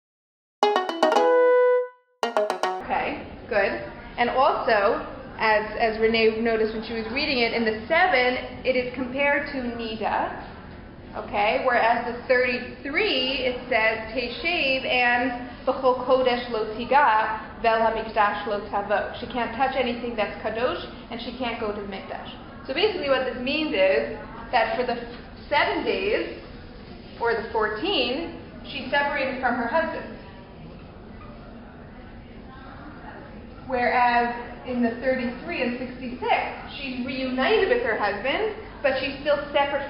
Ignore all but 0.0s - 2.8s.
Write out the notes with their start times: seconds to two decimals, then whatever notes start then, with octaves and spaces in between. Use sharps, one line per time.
0.63 G#4
0.76 F#4
0.89 E4
1.03 D#4 F#4
1.12 A#4
1.16 E4 G#4 B4
2.23 A#3
2.37 G#3
2.50 F#3
2.63 F#3